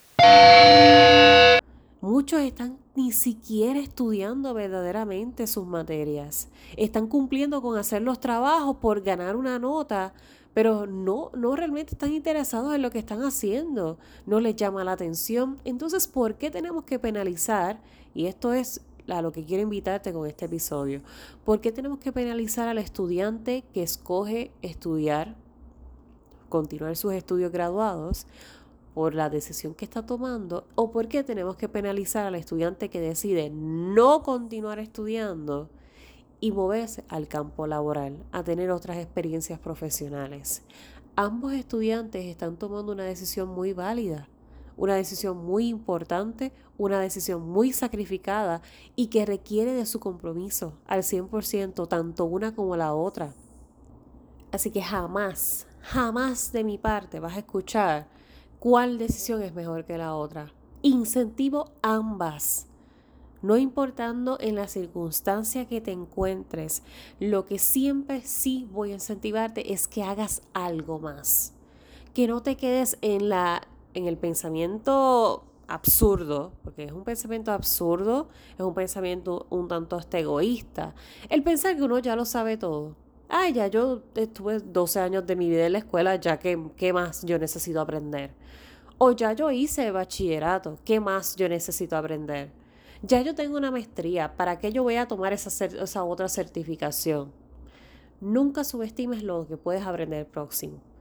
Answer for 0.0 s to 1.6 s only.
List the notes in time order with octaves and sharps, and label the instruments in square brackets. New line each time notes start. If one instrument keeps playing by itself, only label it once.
[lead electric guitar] B4 F5